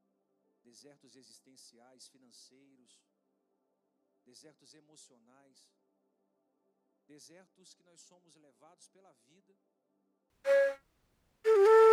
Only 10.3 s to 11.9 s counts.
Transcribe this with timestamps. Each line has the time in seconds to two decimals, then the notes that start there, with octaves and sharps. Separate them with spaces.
10.46 C#5
11.45 A4
11.56 G4
11.66 A4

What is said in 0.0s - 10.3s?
desertos existenciais, financeiros, desertos emocionais, desertos que nós somos levados pela vida